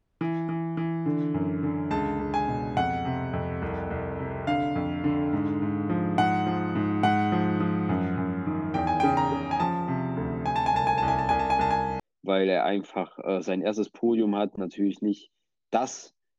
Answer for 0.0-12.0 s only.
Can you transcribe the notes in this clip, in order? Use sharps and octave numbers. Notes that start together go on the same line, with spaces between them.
E3
E3
E3
D3
F#2
D3
C#2 A5
C#2
G#5
B2
F2 F#5
C3
F2
C2
C2
C3
D3 F5
F2
D3
G#2
G#2
F3
G#2 F#5
F3
G#2
G#2 F#5
F3
F3
F#2
F#2
D#3
E2 G5
G#5
C#3 G5
A#5
C#3
G#5
F3 A5
C3
D2
C3 G#5
A5
G#5
C2 A5
G#5
C2 A5
G#5
A5
C2 G#5
A5
G#5
C2 A5
G#5